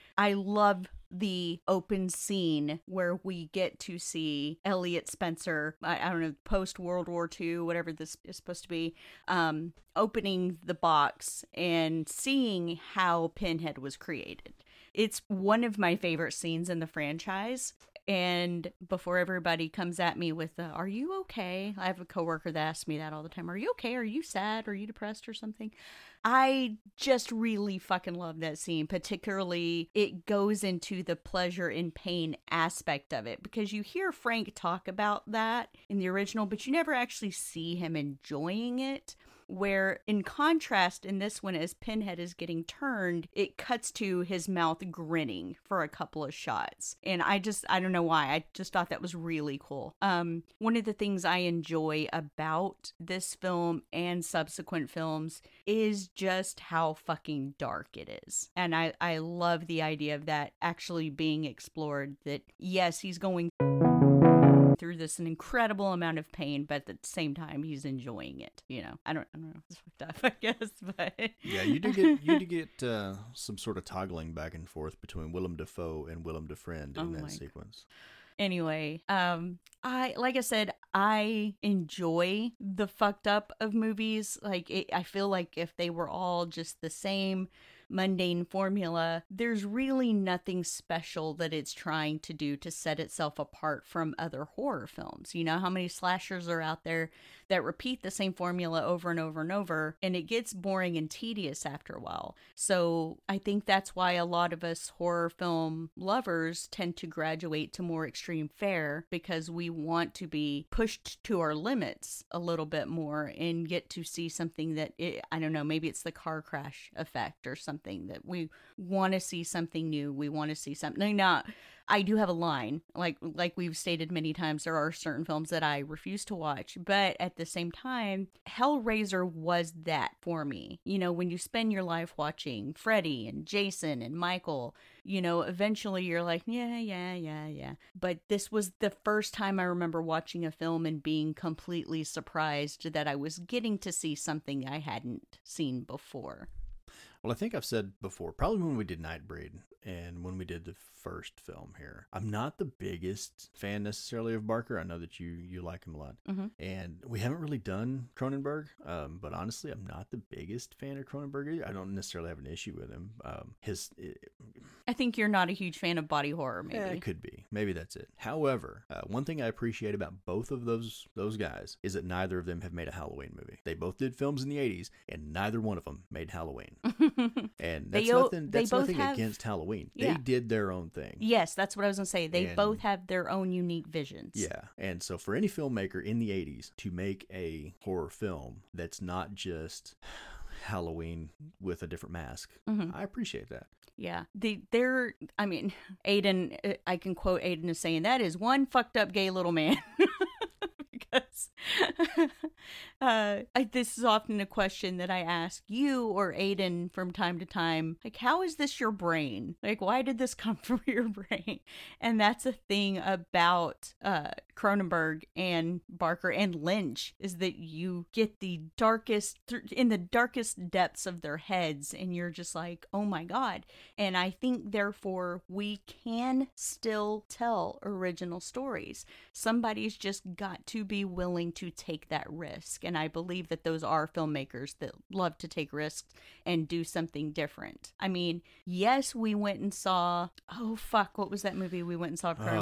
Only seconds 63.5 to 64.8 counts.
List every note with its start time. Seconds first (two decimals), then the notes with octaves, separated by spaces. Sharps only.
63.60 C#3 B4
63.81 E3 B3
64.01 C#3
64.22 E3 B3
64.43 C#3 D5